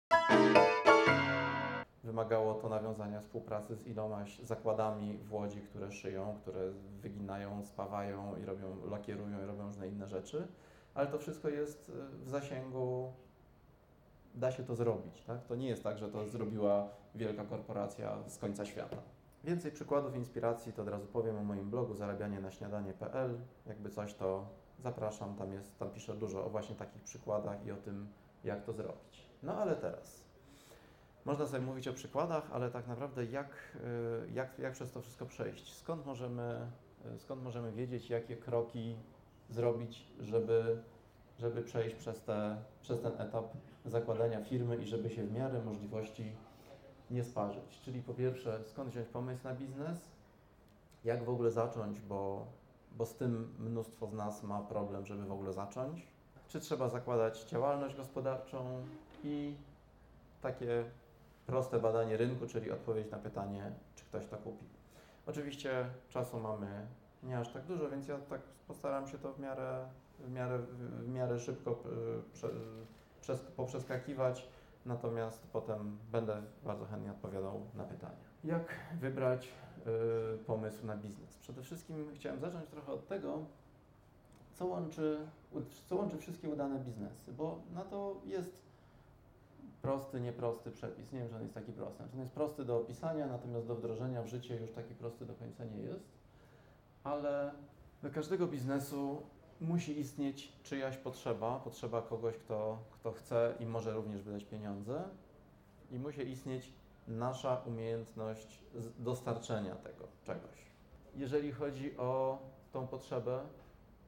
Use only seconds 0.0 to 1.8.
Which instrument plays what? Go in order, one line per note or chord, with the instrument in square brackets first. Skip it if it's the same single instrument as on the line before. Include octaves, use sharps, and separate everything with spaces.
[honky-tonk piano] E5 B5 G#6
C3 A3 D#4 E4 G4
A4 B4 D5 F5 A5 D#7
E4 G#4 A4 D5 C#6 F6
G1 C#3 F6 C7